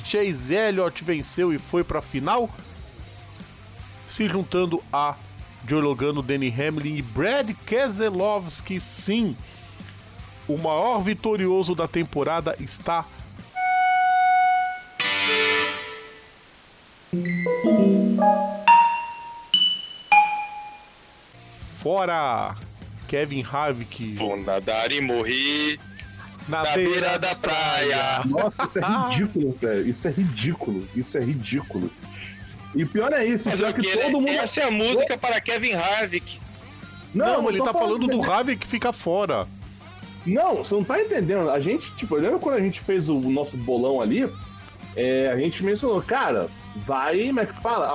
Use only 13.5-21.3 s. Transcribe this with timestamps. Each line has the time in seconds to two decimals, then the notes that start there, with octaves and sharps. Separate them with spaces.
13.57 F#5
15.01 D4 B4
15.28 A4
17.13 F3
17.25 B6 C7
17.46 B4
17.64 A3 A#3 E4 D#5
17.78 G3 A#3
18.18 D5 D#5 G#5
18.68 A#5
19.54 F#7
20.12 G#5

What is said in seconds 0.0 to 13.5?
Chase Elliott venceu e foi para a final, se juntando a Joe Logano, Danny Hamlin e Brad Keselowski. Sim, o maior vitorioso da temporada está